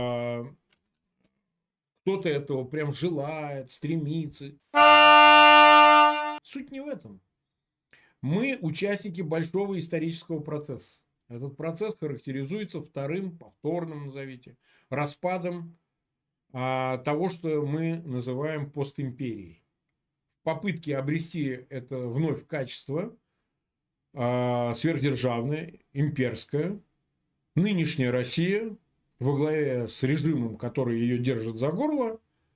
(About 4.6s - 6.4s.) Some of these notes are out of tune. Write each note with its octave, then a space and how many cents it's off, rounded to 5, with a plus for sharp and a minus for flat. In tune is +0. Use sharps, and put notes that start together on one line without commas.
D4 +30 F5 +0